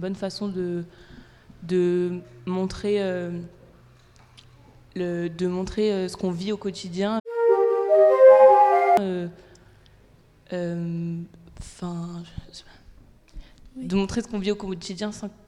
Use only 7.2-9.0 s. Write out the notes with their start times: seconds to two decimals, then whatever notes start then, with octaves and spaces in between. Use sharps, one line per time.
7.26 A#4
7.47 G4
7.67 G4
7.89 D#5
8.09 C5
8.29 G#5
8.49 G4
8.70 F5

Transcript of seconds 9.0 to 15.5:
euh, euh, Enfin, je sais pas. de montrer ce qu'on vit au quotidien sans